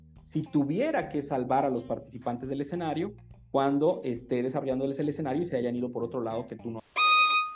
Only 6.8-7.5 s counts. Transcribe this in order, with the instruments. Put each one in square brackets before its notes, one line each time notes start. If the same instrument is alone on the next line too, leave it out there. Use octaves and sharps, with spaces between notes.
[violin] D#6